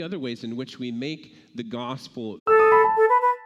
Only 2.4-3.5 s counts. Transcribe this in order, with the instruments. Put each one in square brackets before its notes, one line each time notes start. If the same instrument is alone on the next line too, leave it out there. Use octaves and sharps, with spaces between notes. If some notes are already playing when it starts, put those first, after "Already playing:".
[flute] A4 [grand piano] E6
[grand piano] D#6
B5
A5
[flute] A4
B4
B4